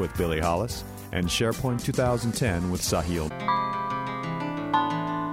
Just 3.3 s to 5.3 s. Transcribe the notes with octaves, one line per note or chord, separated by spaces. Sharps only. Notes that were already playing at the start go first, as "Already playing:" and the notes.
Already playing: C3 F3
G#3
B5 D6
F3
C3
C3
G#3
E3
D4
A2
B3 A5 C6
E3
D4